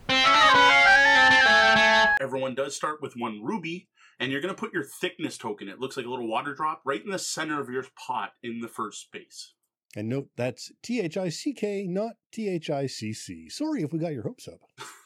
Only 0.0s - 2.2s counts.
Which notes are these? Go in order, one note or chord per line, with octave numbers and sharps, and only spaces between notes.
C4
C#4 E5
D4
C#4 D#5
C5
C#4 B4
F5
G5
G#5
A5
C4
C4
G5
A3 G#5
G5
A3 G#5
G#5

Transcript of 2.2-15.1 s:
Everyone does start with one ruby, and you're going to put your thickness token. It looks like a little water drop right in the center of your pot in the first space. And note that's T H I C K, not T H I C C. Sorry if we got your hopes up.